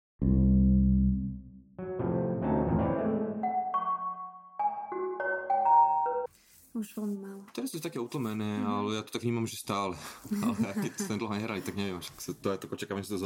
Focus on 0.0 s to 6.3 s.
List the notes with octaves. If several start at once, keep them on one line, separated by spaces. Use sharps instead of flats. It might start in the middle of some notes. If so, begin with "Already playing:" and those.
C2
F#3
A2 C3 F3
D2 F#3 C4 C#4 D#4 A5
A1 F2 A#2 D#3
C4 E4 B4 C#5 D5
G#3 A3
F#5
C#6
G#5
F#4
C#5
G5
A#5
B4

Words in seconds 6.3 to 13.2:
Už veľmi málo. Teraz je také utlmené, mm. ale ja to tak vnímam, že stále. ale keď sme dlho nehrali, tak neviem, však sa to aj to čakám, že sa to